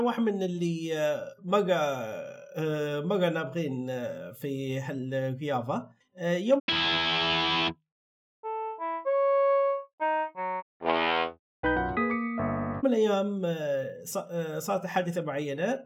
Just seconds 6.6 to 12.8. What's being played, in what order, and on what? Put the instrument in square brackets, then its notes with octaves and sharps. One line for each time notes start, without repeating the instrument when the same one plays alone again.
[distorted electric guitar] E2 E4
[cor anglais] A4
E4
C#5
D#4
F#3
[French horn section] E2
[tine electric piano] B1 B5 G6 [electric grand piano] D#4 B4 G5
[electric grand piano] F#2 F4 F#5
[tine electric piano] A#3 D#6 B6 [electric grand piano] G#4 B4
[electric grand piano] D6 C#7
G1 E5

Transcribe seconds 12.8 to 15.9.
من الأيام صارت حادثة معينة.